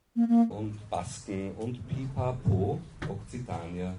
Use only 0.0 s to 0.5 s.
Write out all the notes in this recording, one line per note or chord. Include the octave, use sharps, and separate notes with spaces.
A#3
A#3